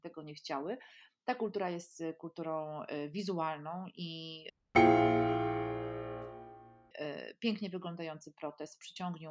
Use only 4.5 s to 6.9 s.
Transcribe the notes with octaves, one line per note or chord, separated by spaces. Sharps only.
A#1 E4 F4 G#4 G5 C#7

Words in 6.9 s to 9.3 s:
y, pięknie wyglądający protest przyciągnie